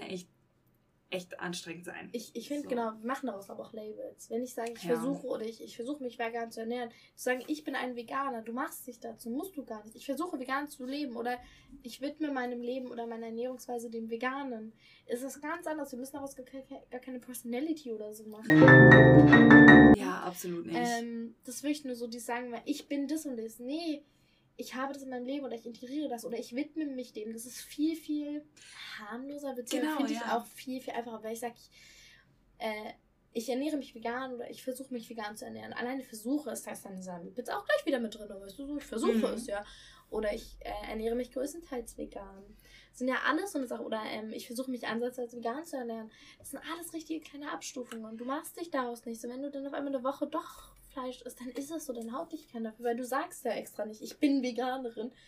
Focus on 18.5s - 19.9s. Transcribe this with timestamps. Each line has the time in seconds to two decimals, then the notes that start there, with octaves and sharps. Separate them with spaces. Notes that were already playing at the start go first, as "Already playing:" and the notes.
Already playing: D#3 A#6
18.62 C3
18.68 A6
18.79 D2
18.92 A#6
18.97 A3
19.15 D3
19.33 A#3 A#6
19.51 D3 A6
19.68 D2 A#6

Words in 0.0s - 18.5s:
echt, echt anstrengend sein. Ich, ich finde So. genau, wir machen daraus aber auch Labels. Wenn ich sage, ich Ja. versuche oder ich, ich versuche mich vegan zu ernähren, zu sagen, ich bin ein Veganer, du machst dich dazu, musst du gar nicht. Ich versuche vegan zu leben oder ich widme meinem Leben oder meiner Ernährungsweise dem Veganen. Es ist ganz anders. Wir müssen daraus gar keine, gar keine Personality oder so machen.